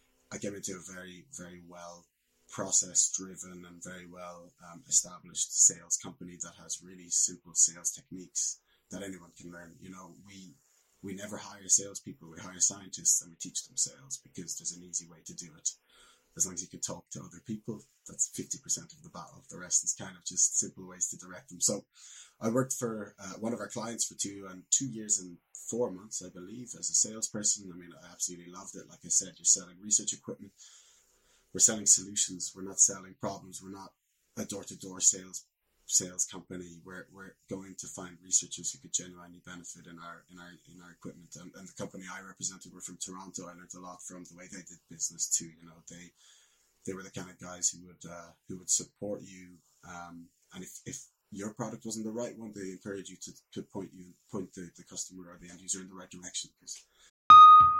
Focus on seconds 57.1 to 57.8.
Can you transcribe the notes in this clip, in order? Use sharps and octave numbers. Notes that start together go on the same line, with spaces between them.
D#6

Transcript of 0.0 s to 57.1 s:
I came into a very, very well process driven and very well um, established sales company that has really simple sales techniques that anyone can learn. You know, we we never hire salespeople. We hire scientists and we teach them sales because there's an easy way to do it. As long as you can talk to other people, that's 50% of the battle. The rest is kind of just simple ways to direct them. So I worked for uh, one of our clients for two and two years and four months, I believe, as a salesperson. I mean, I absolutely loved it. Like I said, you're selling research equipment. We're selling solutions. We're not selling problems. We're not a door to door sales sales company, we're, we're going to find researchers who could genuinely benefit in our in our in our equipment. And, and the company I represented were from Toronto. I learned a lot from the way they did business too. You know, they they were the kind of guys who would uh, who would support you. Um, and if, if your product wasn't the right one, they encourage you to, to point you point the, the customer or the end user in the right direction because